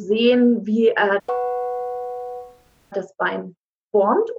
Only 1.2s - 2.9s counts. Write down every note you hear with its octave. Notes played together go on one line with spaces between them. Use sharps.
B4 F#5 C#6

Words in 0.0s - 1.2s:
sehen, wie er